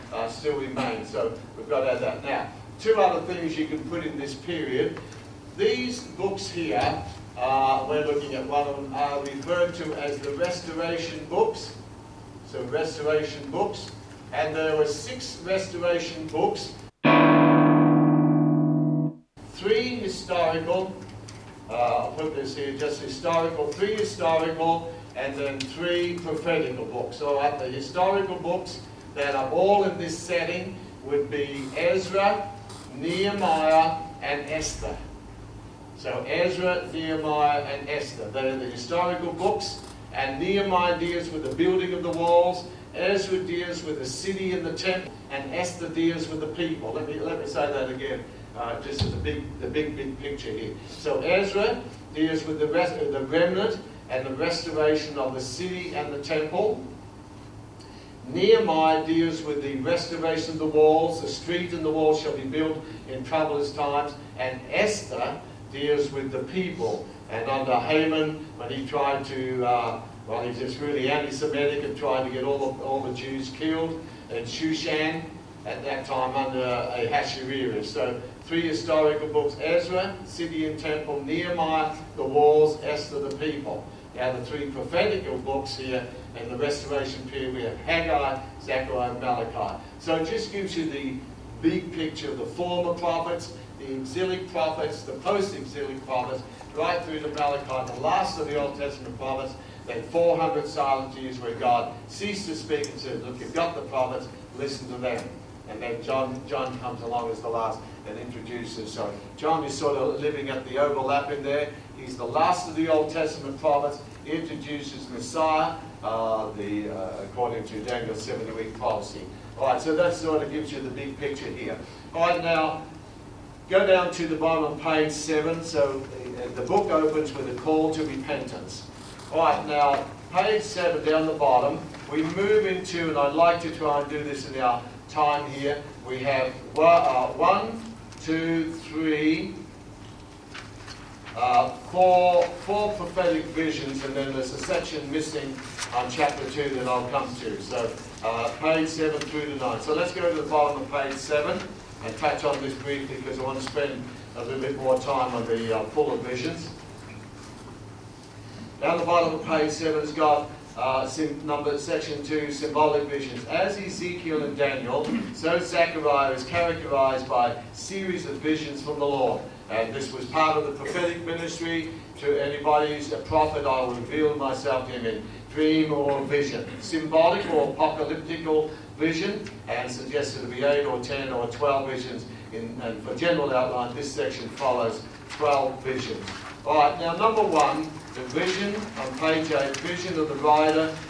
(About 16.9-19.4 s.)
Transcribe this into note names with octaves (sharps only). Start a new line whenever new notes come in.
D#3 B3 D4 E4 C#5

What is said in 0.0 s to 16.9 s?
uh, still remain. So we've got to add that. Now, two other things you can put in this period. These books here, uh, we're looking at one of them, are referred to as the restoration books. So restoration books. And there were six restoration books,